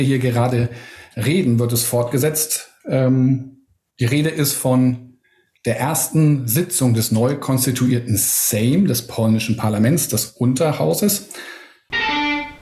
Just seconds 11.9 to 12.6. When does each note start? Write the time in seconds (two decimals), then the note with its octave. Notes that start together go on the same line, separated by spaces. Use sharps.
11.93 A#4
12.01 A4
12.09 D4